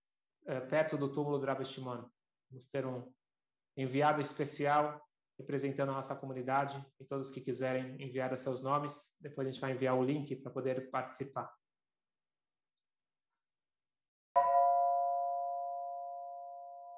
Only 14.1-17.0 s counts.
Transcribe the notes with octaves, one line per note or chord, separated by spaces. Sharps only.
C#5 F5 B5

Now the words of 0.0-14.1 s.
perto do túmulo do Rabbi Shimon. Vamos ter um enviado especial representando a nossa comunidade e todos que quiserem enviar os seus nomes, depois a gente vai enviar o link para poder participar.